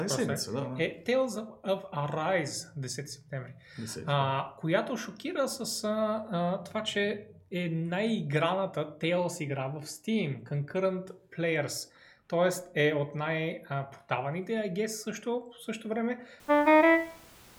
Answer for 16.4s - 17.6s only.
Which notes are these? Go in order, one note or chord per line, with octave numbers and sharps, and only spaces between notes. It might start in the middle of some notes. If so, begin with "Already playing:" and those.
D4
D#4
E4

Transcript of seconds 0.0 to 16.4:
Тази е. седмица, да. Е Tales of, Arise, 10 септември. Десетки. а, която шокира с а, а, това, че е най-играната Tales игра в Steam, Concurrent Players. Тоест е от най-продаваните, I guess, също, в същото време.